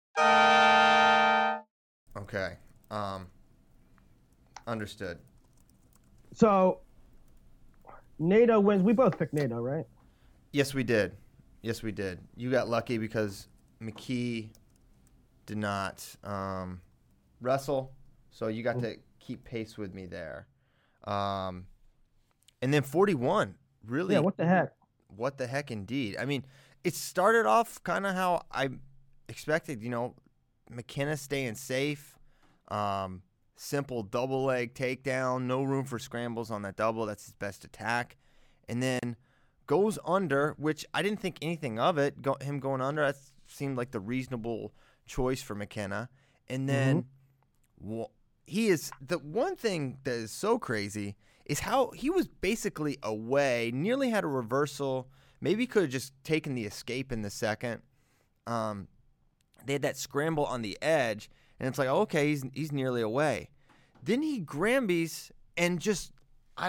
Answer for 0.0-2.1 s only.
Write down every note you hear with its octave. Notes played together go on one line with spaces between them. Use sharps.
A3 A#4 D#5 F5 G5 A5